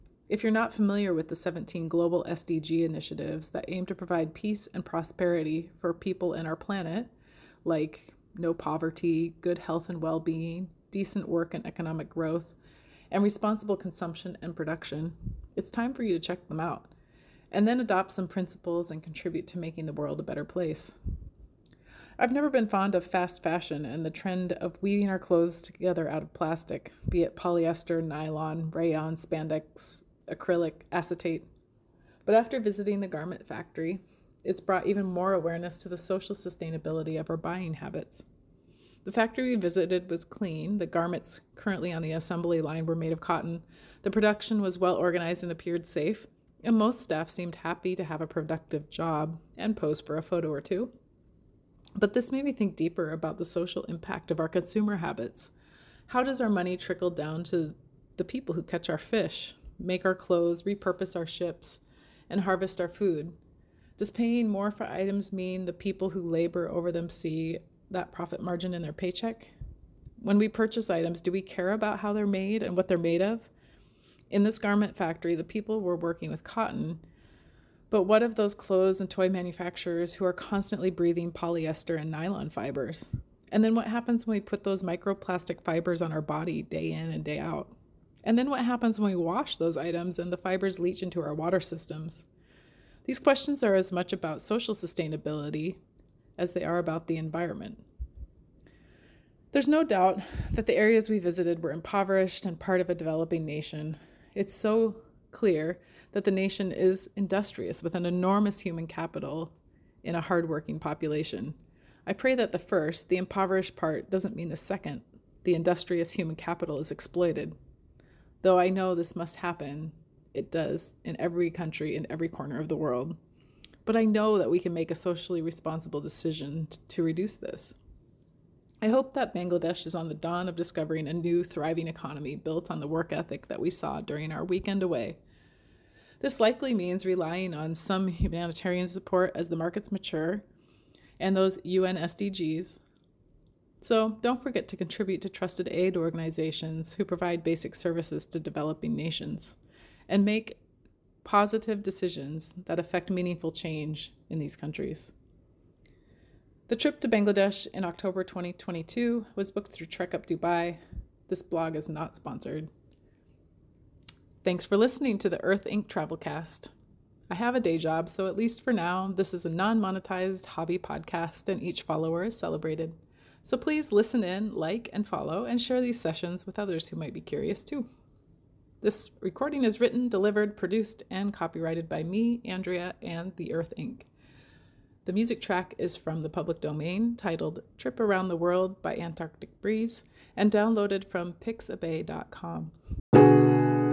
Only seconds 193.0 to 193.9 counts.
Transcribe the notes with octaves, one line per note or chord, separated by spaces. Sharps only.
B2 D3 F#4 G#4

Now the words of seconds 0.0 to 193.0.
If you're not familiar with the 17 global SDG initiatives that aim to provide peace and prosperity for people and our planet, like no poverty, good health and well being, decent work and economic growth, and responsible consumption and production, it's time for you to check them out and then adopt some principles and contribute to making the world a better place. I've never been fond of fast fashion and the trend of weaving our clothes together out of plastic, be it polyester, nylon, rayon, spandex, acrylic, acetate. But after visiting the garment factory, it's brought even more awareness to the social sustainability of our buying habits. The factory we visited was clean. The garments currently on the assembly line were made of cotton. The production was well organized and appeared safe. And most staff seemed happy to have a productive job and pose for a photo or two. But this made me think deeper about the social impact of our consumer habits. How does our money trickle down to the people who catch our fish, make our clothes, repurpose our ships, and harvest our food? Does paying more for items mean the people who labor over them see that profit margin in their paycheck? When we purchase items, do we care about how they're made and what they're made of? In this garment factory, the people were working with cotton but what of those clothes and toy manufacturers who are constantly breathing polyester and nylon fibers? And then what happens when we put those microplastic fibers on our body day in and day out? And then what happens when we wash those items and the fibers leach into our water systems? These questions are as much about social sustainability as they are about the environment. There's no doubt that the areas we visited were impoverished and part of a developing nation. It's so clear that the nation is industrious with an enormous human capital in a hardworking population. I pray that the first, the impoverished part, doesn't mean the second, the industrious human capital is exploited. Though I know this must happen, it does in every country, in every corner of the world. But I know that we can make a socially responsible decision to reduce this. I hope that Bangladesh is on the dawn of discovering a new, thriving economy built on the work ethic that we saw during our weekend away. This likely means relying on some humanitarian support as the markets mature and those UN SDGs. So don't forget to contribute to trusted aid organizations who provide basic services to developing nations and make positive decisions that affect meaningful change in these countries. The trip to Bangladesh in October 2022 was booked through Trek Up Dubai. This blog is not sponsored. Thanks for listening to the Earth Ink. Travelcast. I have a day job, so at least for now, this is a non monetized hobby podcast and each follower is celebrated. So please listen in, like, and follow, and share these sessions with others who might be curious too. This recording is written, delivered, produced, and copyrighted by me, Andrea, and the Earth Ink. The music track is from the public domain titled Trip Around the World by Antarctic Breeze and downloaded from pixabay.com.